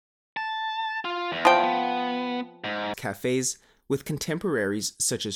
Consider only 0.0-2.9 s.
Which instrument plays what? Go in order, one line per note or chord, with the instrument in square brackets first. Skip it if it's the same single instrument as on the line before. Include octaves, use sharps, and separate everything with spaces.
[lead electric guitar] A5
F4
E2
[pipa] F3 G5
[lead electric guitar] B3
G#2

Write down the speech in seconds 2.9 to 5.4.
cafes with contemporaries such as